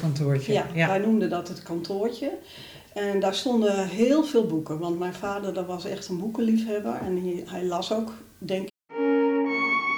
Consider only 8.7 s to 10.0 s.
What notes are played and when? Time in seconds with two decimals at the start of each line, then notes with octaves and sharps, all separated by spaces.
8.93 C#4 A#4
9.48 C#6